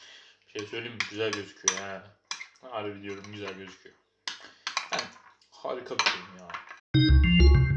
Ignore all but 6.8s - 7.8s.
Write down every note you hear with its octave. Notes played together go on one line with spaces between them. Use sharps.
C3 D#4
C#2
F3
C#2 F4
C3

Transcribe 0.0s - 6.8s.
Bir şey söyleyeyim mi? Güzel gözüküyor ha. Harbi diyorum güzel gözüküyor. Yani harika bir film ya.